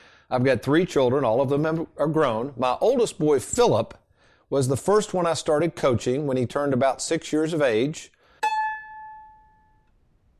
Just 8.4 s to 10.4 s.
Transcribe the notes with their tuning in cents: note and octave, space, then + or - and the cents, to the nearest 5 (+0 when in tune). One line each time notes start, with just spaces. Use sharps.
A5 -25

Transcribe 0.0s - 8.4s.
I've got three children. All of them are grown. My oldest boy, Philip, was the first one I started coaching when he turned about six years of age.